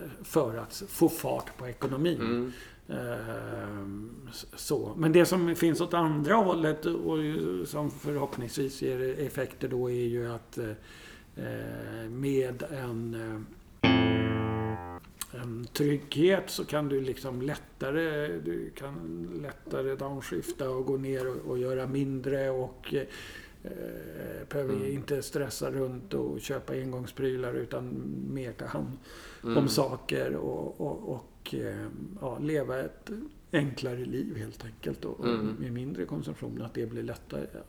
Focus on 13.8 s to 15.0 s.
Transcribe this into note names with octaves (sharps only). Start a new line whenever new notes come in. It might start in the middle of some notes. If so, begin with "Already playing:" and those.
F2 A2